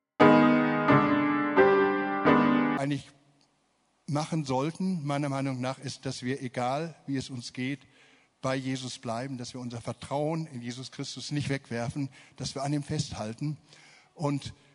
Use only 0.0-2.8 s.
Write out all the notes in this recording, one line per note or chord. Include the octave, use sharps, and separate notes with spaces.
D#3 G#3 B3 D#4 G#4
D3 G#3 D4
G3 D4 G4 C5
D#3 G#3 B3 D4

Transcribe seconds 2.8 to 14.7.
eigentlich machen sollten, meiner Meinung nach, ist, dass wir, egal wie es uns geht, bei Jesus bleiben, dass wir unser Vertrauen in Jesus Christus nicht wegwerfen, dass wir an ihm festhalten. Und